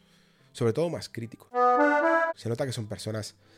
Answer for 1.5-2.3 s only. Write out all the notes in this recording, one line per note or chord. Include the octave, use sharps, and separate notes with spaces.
B3
D4
E4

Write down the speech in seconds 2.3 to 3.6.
Se nota que son personas